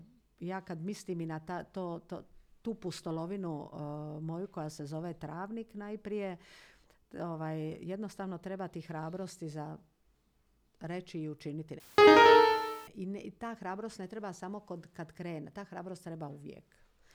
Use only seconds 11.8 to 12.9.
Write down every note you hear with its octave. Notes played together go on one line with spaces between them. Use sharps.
G#4
D#4
A#4
A4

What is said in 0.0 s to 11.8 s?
ja kad mislim i na ta, to, to, tu pustolovinu uh, moju koja se zove travnik najprije, ovaj, jednostavno treba ti hrabrosti za reći i učiniti.